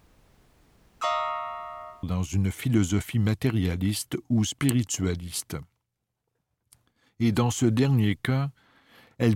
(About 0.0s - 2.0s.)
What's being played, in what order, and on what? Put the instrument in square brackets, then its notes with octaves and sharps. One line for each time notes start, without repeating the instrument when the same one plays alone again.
[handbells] D#5 F5 A#5 C#6 D#6 E6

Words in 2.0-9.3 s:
dans une philosophie matérialiste ou spiritualiste. Et dans ce dernier cas, elle